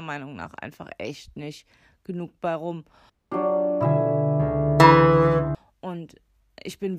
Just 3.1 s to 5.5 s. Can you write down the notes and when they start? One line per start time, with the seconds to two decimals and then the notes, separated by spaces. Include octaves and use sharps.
3.31 F#3 D4 F4 G4
3.81 B2 D3 E4 E5 G#5
4.39 C#2 D3
4.80 E3 G#4 C5 A#6